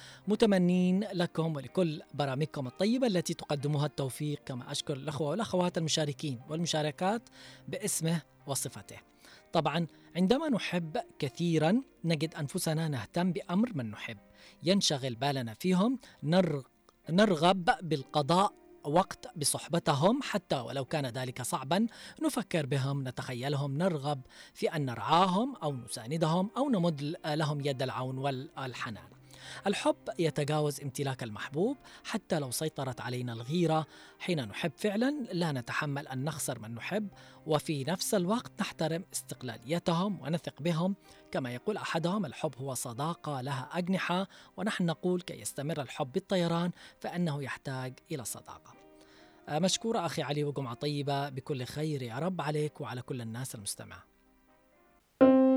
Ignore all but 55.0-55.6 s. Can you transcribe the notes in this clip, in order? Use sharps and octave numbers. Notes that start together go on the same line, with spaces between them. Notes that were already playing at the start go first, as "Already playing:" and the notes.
C4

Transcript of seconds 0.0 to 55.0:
متمنين لكم ولكل برامجكم الطيبة التي تقدموها التوفيق كما أشكر الأخوة والأخوات المشاركين والمشاركات باسمه وصفته. طبعا عندما نحب كثيرا نجد أنفسنا نهتم بأمر من نحب. ينشغل بالنا فيهم نرغ نرغب بالقضاء وقت بصحبتهم حتى ولو كان ذلك صعبا نفكر بهم نتخيلهم نرغب في أن نرعاهم أو نساندهم أو نمد لهم يد العون والحنان. الحب يتجاوز امتلاك المحبوب حتى لو سيطرت علينا الغيرة. حين نحب فعلا لا نتحمل أن نخسر من نحب وفي نفس الوقت نحترم استقلاليتهم ونثق بهم. كما يقول أحدهم الحب هو صداقة لها أجنحة ونحن نقول كي يستمر الحب بالطيران فإنه يحتاج إلى صداقة. آه، مشكورة أخي علي وجمعة طيبة. بكل خير يا رب عليك وعلى كل الناس المستمعة.